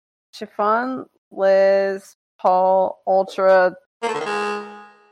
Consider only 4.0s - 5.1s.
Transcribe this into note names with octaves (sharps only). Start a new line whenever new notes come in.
A#3
A3
D3
D#3
G#3